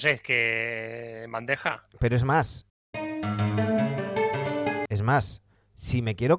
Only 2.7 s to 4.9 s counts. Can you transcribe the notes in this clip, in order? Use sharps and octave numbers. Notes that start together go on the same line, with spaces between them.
D#4
G#2
G#2
A3
C#3
G3
A4
C#3
D4
G#4